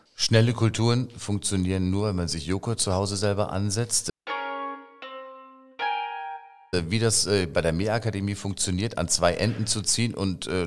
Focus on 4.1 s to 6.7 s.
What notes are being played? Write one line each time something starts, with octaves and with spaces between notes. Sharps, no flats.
C#4 G#4 A#4 C#5
C4
A#4 G5 G#5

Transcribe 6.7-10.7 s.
Äh, wie das äh, bei der Mehrakademie funktioniert, an zwei Enden zu ziehen und äh,